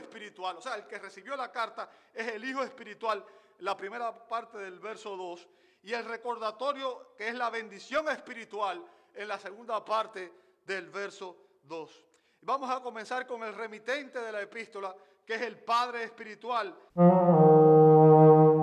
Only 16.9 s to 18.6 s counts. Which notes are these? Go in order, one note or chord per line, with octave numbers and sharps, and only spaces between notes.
F3
F#3
F3
D#3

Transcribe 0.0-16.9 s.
espiritual. O sea, el que recibió la carta es el Hijo espiritual. La primera parte del verso 2. Y el recordatorio, que es la bendición espiritual, en la segunda parte del verso 2. Vamos a comenzar con el remitente de la epístola, que es el Padre espiritual.